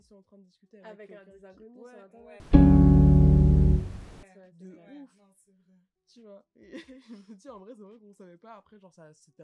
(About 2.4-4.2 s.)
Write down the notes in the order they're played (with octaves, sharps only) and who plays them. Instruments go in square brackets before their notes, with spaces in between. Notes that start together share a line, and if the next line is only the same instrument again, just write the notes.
[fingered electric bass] G1 D2 F#3 C#4